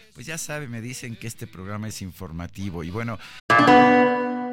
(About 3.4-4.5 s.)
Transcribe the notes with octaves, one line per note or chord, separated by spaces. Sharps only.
A#2
D4
B3